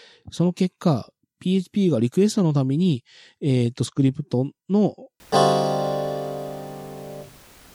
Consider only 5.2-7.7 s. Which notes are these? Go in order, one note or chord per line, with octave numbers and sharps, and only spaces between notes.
D3 G3 C4 D#4 F4 F#4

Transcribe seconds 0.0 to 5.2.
その結果、PHP がリクエストのために、えっ、と、スクリプトの